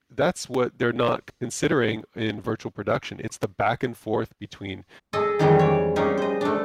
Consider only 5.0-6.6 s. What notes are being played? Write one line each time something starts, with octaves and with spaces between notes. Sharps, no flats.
G#4 A4 D#5
F2 D#3 E3 G3 G#3 A#5
C#5 D5
G3 A#3 C#4 D#4 G#4
C5 D#5
A3 D4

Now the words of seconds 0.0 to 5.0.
that's what they're not considering in virtual production. It's the back and forth between